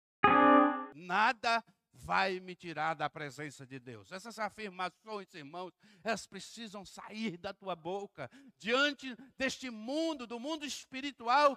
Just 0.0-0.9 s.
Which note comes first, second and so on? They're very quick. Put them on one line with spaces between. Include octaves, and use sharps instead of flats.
G#4 C4 D4